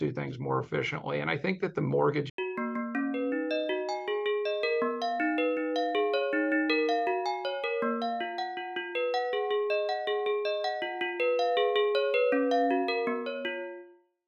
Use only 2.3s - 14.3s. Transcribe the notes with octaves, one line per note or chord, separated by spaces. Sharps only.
F#4
A#3
A#3
C#4
B4
D#4
D#5
F#4
G#5
G#4
G#4
D#5
A#4
B3
F5
D#4
B4
D#4
F5
G#4
C#5
D#4
D#4
A#4
F5
F#4
G#5
C#5
A#4
A#3
F5
F4
F#5
F4
F4
B4
F#5
G#4
G#4
D#5
F#5
G#4
G#4
D#5
F#5
F4
F4
B4
F5
G#4
G#4
C#5
B4
C#4
F5
F#4
A#4
B3
C#5
F4